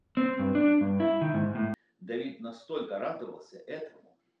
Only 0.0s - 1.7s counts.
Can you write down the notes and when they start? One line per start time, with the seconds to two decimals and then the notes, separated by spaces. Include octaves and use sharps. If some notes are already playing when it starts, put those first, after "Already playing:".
0.17 C4
0.39 G2
0.55 D4
0.81 G2
1.00 E4
1.21 D#3
1.34 G#2
1.55 A2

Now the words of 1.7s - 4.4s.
Давид настолько радовался этому,